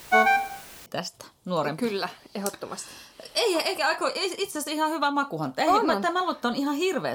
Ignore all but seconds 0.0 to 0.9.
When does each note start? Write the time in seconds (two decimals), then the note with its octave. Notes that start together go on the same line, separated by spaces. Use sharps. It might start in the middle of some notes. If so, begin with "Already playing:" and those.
0.12 A3 F#5
0.26 G5